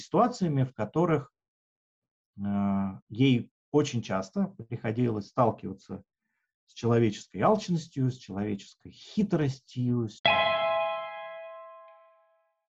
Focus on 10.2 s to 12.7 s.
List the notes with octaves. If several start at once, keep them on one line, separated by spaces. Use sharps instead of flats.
E5 G#5 C6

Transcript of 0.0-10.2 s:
ситуациями, в которых э, ей очень часто приходилось сталкиваться с человеческой алчностью, с человеческой хитростью, с